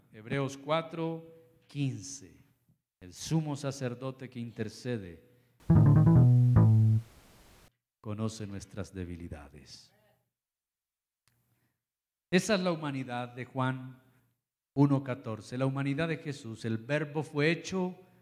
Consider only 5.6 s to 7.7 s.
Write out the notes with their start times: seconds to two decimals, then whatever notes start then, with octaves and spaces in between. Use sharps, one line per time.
5.70 E3
5.75 A2 D#3
5.86 D3
5.96 D#3
6.06 E3
6.15 B2
6.56 A2 E3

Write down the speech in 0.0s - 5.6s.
Hebreos 4, 15. El sumo sacerdote que intercede